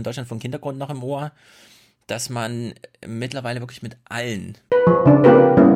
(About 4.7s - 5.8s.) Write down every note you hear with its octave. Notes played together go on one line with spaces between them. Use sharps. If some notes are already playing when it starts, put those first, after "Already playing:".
B4
F3
C#3 D4
A#3 C4 F4 G4 A#4 B4
G3 A#3 B3 C#4 E4